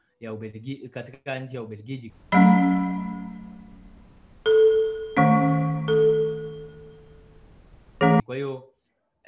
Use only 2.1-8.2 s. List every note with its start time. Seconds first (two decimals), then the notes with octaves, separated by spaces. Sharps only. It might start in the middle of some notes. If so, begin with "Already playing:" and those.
2.32 F#3 A3 C#4 B5
4.46 A4
5.17 D#3 A3 C#4
5.88 A4
8.01 E3 A3 C#4 G#4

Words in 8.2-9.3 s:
Kwa hiyo